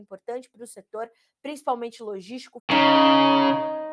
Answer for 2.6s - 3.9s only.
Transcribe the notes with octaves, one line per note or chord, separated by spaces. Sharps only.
C#3 D#4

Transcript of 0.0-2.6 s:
importante para o setor, principalmente logístico,